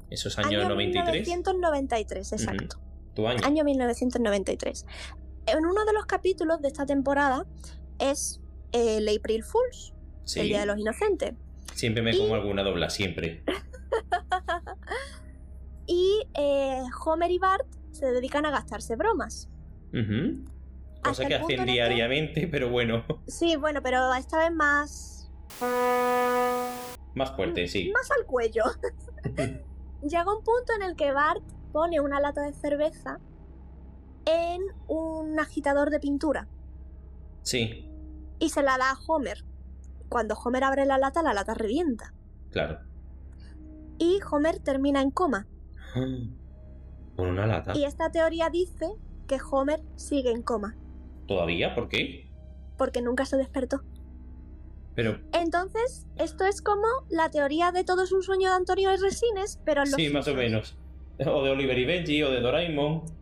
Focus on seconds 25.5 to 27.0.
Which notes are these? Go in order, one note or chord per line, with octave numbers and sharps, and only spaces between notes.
B3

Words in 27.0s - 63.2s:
más fuerte, sí. más al cuello. Llega un punto en el que Bart pone una lata de cerveza en un agitador de pintura Sí, y se la da a Homer. Cuando Homer abre la lata, la lata revienta. claro. Y Homer termina en coma. Con una lata. Y esta teoría dice que Homer sigue en coma, ¿Todavía? ¿Por qué? Porque nunca se despertó. Pero Entonces, esto es como la teoría de todo es un sueño de Antonio y Resines, pero en los sí, más o menos. O de Oliver y Benji o de Doraemon.